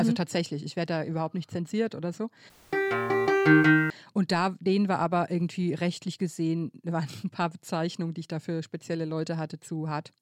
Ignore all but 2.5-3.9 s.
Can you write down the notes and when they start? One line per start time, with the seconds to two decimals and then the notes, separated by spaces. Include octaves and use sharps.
2.73 G4
2.91 A#2
3.10 G4
3.28 G4
3.46 D#3
3.64 D#3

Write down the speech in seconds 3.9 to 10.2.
Und da, denen war aber irgendwie rechtlich gesehen, waren ein paar Bezeichnungen, die ich da für spezielle Leute hatte, zu hart.